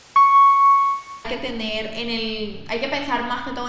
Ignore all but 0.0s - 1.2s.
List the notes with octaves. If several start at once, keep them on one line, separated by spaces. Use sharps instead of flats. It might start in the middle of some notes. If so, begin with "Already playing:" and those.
C#6